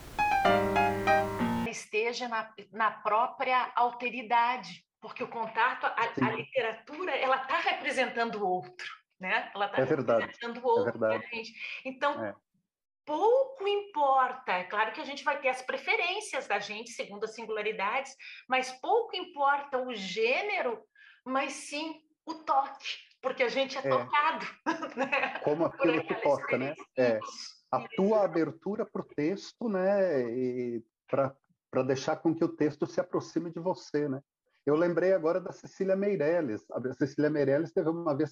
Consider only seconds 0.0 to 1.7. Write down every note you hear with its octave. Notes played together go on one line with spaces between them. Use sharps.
G#5
G5
G#2 G3 D5 F5
F5 G#5
D#5 G5
A#2 F3